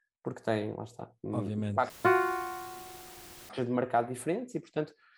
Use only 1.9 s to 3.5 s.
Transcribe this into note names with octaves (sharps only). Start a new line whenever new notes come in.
F4 F#4